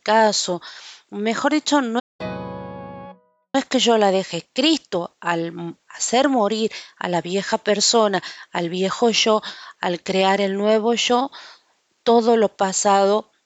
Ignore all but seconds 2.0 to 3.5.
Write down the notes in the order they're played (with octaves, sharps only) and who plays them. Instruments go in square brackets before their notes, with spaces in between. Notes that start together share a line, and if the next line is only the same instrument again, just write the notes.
[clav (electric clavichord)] E2 A2 C3 [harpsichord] F#3 [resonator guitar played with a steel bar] B4 D#5 [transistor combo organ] C#5 G#5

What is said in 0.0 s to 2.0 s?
caso, mejor dicho, no